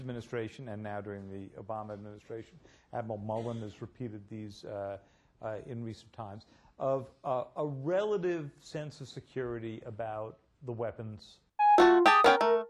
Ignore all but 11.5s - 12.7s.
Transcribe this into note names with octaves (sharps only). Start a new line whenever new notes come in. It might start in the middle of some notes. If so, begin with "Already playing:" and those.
G#5
A3 F4 F#4 A5
G4 G#4 A5 D#6
B3 C#4 A#4 G5
A3